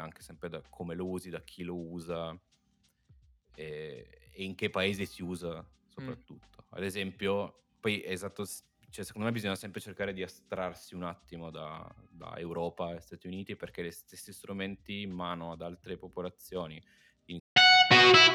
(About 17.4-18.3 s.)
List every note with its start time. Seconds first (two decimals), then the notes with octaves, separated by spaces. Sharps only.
17.58 F#5
17.91 B3 F#4
18.14 E4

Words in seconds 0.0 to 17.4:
anche sempre da come lo usi, da chi lo usa e, e in che paese si usa soprattutto. Mm. Ad esempio, poi esatto, cioè, secondo me bisogna sempre cercare di astrarsi un attimo da, da Europa e Stati Uniti perché gli stessi strumenti in mano ad altre popolazioni in